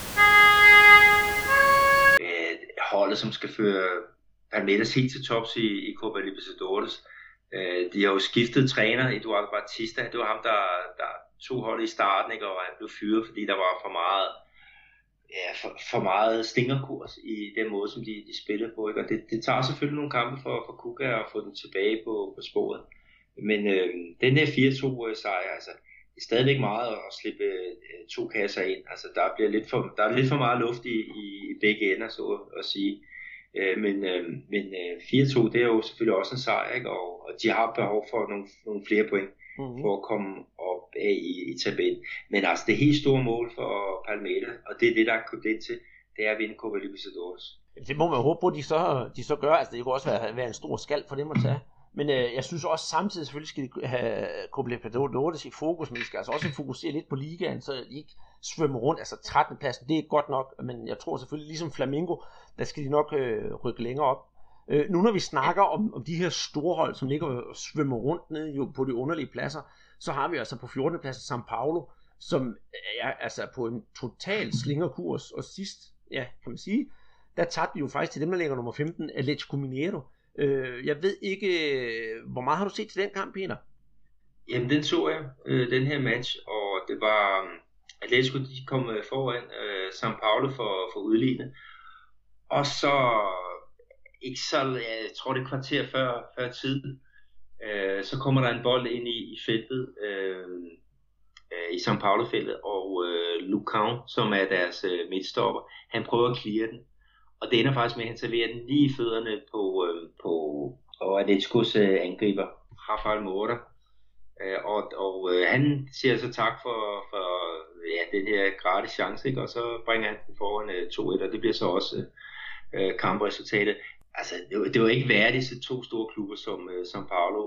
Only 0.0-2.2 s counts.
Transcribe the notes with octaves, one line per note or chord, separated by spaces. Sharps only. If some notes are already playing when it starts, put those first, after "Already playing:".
G#4
C#5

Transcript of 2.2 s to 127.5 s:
øh, holdet, som skal føre Palmeiras helt til tops i, i Copa Libertadores. Øh, de har jo skiftet træner, Eduardo Batista, det var ham, der, der tog holdet i starten, ikke, og han blev fyret, fordi der var for meget ja, for, for meget stingerkurs i den måde, som de, de spillede på. Ikke? Og det, det tager selvfølgelig nogle kampe for, for Kuka at få den tilbage på, på sporet. Men øh, den her 4-2 sejr, altså, det er stadigvæk meget at slippe øh, to kasser ind. Altså, der, bliver lidt for, der er lidt for meget luft i, i, i begge ender, så at sige. Øh, men øh, men øh, 4-2, det er jo selvfølgelig også en sejr, ikke? Og, og de har behov for nogle, nogle flere point mm-hmm. for at komme op af i, i tabellen. Men altså, det helt store mål for Palmeiras, og det er det, der er købt ind til, det er at vinde Copa Libertadores. Det må man håbe på, at de så, de så gør. Altså, det kunne også være, være en stor skald for dem at tage. Men øh, jeg synes også samtidig selvfølgelig skal de have Copa Nordisk i fokus, men de skal altså også fokusere lidt på ligaen, så de ikke svømmer rundt. Altså 13. pladsen, det er godt nok, men jeg tror selvfølgelig, ligesom Flamingo, der skal de nok øh, rykke længere op. Øh, nu når vi snakker om, om de her store hold, som ligger og svømmer rundt nede jo på de underlige pladser, så har vi altså på 14. pladsen São Paulo, som øh, er altså på en total slingerkurs, og sidst, ja, kan man sige, der tabte vi jo faktisk til dem, der ligger nummer 15, Atletico Mineiro, Øh, jeg ved ikke, øh, hvor meget har du set til den kamp, Peter? Jamen, den så jeg, øh, den her match, og det var, øh, Atletico, de kom øh, foran øh, São Paulo for, for udlignet. Og så, ikke så, jeg tror det er kvarter før, før tid, øh, så kommer der en bold ind i, i feltet, øh, øh, i São Paulo-feltet, og øh, Lucão, som er deres øh, midtstopper, han prøver at clear den. Og det ender faktisk med, at han serverer den lige i fødderne på, øh, på og Atletico's øh, angriber, Rafael Mora. Øh, og og øh, han siger så tak for, for ja, den her gratis chance, ikke? og så bringer han den foran øh, 2-1, og det bliver så også øh, kampresultatet. Altså, det var, det var ikke værdigt til to store klubber som øh, São Paulo